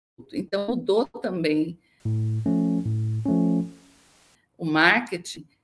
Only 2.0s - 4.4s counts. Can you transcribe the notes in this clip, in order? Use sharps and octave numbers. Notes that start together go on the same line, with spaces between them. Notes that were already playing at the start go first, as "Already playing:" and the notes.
A2
F3 A3 C#4
A2
F3 A3 C#4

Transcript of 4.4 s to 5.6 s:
o marketing